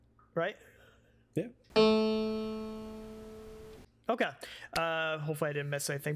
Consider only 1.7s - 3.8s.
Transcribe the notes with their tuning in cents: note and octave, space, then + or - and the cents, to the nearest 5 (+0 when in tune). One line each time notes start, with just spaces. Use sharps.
A3 -15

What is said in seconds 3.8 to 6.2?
Okay. Uh, hopefully I didn't miss anything.